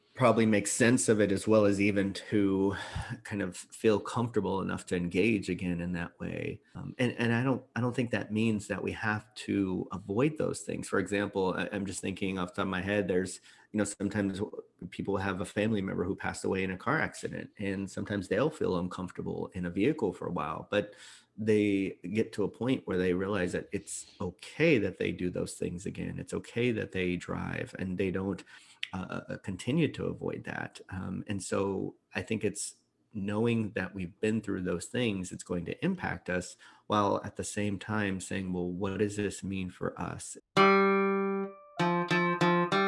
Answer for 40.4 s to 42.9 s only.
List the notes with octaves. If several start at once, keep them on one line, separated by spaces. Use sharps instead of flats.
G3
F3
F3
F3
G3